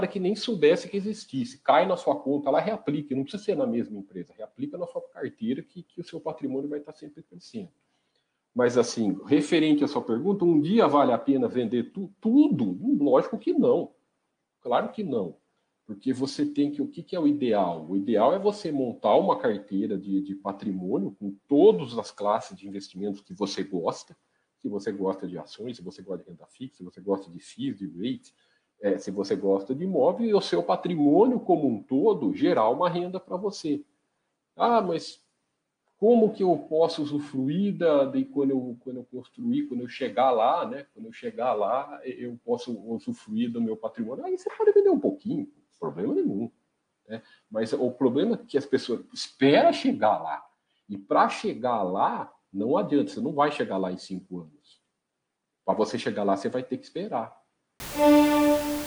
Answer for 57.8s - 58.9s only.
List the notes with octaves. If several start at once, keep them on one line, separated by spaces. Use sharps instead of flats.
D4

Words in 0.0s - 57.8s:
era que nem soubesse que existisse. Cai na sua conta, lá reaplique. Não precisa ser na mesma empresa. Reaplica na sua carteira que, que o seu patrimônio vai estar sempre crescendo. Mas, assim, referente à sua pergunta, um dia vale a pena vender tu, tudo? Lógico que não. Claro que não. Porque você tem que. O que, que é o ideal? O ideal é você montar uma carteira de, de patrimônio com todas as classes de investimentos que você gosta. Se você gosta de ações, se você gosta de renda fixa, se você gosta de FIIs, de REITs, é, se você gosta de imóvel, e o seu patrimônio como um todo gerar uma renda para você. Ah, mas como que eu posso usufruir da, de quando eu, quando eu construir, quando eu chegar lá, né? Quando eu chegar lá, eu posso usufruir do meu patrimônio. Aí você pode vender um pouquinho, problema nenhum. Né? Mas o problema é que as pessoas esperam chegar lá. E para chegar lá, não adianta, você não vai chegar lá em cinco anos. Para você chegar lá, você vai ter que esperar.